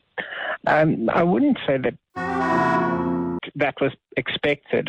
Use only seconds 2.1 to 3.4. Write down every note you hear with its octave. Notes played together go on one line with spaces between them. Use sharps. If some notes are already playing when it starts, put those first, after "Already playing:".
F2 F#4
G4
E4 F#4
C#3 F3 A#3
F2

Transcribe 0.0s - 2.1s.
Um, I wouldn't say that